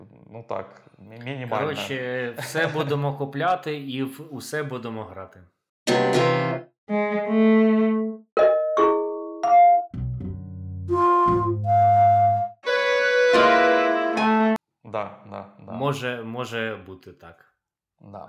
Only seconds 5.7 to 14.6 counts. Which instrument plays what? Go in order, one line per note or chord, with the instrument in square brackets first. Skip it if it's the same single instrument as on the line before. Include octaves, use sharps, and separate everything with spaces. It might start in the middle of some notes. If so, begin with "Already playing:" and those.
[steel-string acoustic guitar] D#2 C3 F#3 G3 B3 D4
C3 D#3 E3 C#4 F4 E5
[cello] G#3
A3
[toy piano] A#4 D#5
E4 G#4 C#6
[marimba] F5
[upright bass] B1
F#2 D3
[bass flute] F4
[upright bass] F2 G#2
[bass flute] F5
[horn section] B4 [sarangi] C#5
[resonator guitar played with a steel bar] G#3 A#3 F4 [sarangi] E4
[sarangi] A3 [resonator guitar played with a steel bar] G#5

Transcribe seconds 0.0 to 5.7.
Ну так, мінімально. Коротше, все будемо купляти і в усе будемо грати.